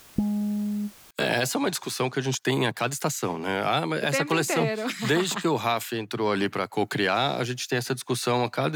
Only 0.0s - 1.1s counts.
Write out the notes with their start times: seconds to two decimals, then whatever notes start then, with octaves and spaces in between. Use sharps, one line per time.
0.18 G#3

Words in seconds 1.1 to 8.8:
É, essa é uma discussão que a gente tem a cada estação, né? Ah, essa coleção, inteiro. desde que o RAF entrou ali para co-criar, a gente tem essa discussão a cada